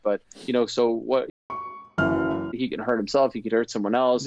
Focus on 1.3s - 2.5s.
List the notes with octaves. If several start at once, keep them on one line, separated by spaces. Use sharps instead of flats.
C#6
F#1 F#2 E3 F6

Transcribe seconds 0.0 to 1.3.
But you know, so what?